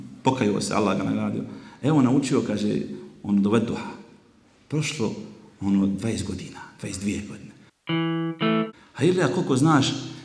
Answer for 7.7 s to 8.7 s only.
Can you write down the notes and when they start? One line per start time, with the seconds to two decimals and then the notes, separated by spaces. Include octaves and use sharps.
7.89 E3
8.41 E3 A3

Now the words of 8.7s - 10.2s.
Hailija, koliko znaš,